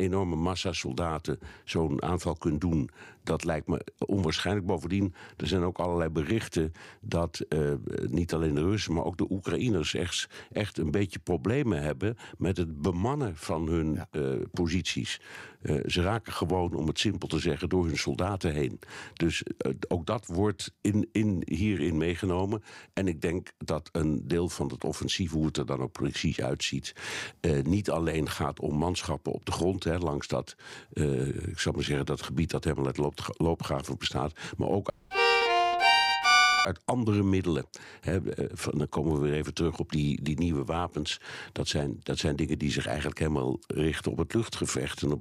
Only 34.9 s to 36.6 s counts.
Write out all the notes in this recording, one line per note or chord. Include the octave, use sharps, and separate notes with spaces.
G4 A#4
F4
G5 A#5
F#5 D6